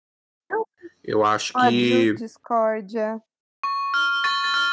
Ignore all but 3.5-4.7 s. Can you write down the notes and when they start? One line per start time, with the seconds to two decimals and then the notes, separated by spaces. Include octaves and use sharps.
3.63 C#6
3.94 F6
4.24 C#6 A6
4.44 A6
4.54 F6